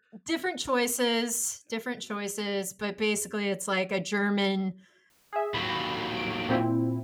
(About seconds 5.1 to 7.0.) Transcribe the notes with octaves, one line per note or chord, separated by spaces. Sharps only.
G#4 E5
D#2 F#3 B5
D7
A#2 C4 E4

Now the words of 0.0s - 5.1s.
different choices, different choices, but basically it's like a German